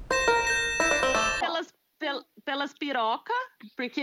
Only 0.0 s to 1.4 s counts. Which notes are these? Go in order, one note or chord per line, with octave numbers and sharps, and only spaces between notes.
C5 G6 A#6 E7
A#4
G6 A#6 E7
E4 G6 A#6 E7
D4
C4
A3 D6 A6 E7 G7